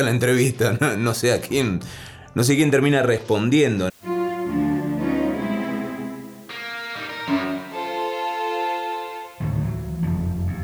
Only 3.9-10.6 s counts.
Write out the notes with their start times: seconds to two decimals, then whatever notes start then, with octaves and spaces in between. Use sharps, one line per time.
4.03 F#3 F4
4.44 D2 F3 D4
4.98 G3 A3 B3 C#4 D#4 F4
5.32 C3 G#3 B3 C4 E4 G#4
6.50 A#3
6.96 G3 D#4
7.10 A#4
7.28 F#2 G3 E4
7.71 F4 A4 C5
9.40 D2 A2 D#3
9.61 E3 F#3
10.03 F#1 F2 C3 F3
10.47 D#2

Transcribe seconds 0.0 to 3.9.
la entrevista. No, sé a quién. No sé quién termina respondiendo,